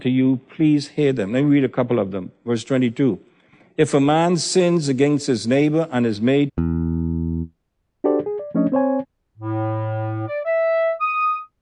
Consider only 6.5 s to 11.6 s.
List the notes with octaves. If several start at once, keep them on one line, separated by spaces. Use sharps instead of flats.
E2
D4 F#4 G4 A4 C5 D5
G#4
D5
F3 A3 C#4 D4 C#5 D#5
C4 C5 C#5 G#5
A2
D5
E5
D#6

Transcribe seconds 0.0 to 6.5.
to you, please hear them. Let me read a couple of them. Verse 22. If a man sins against his neighbor and is made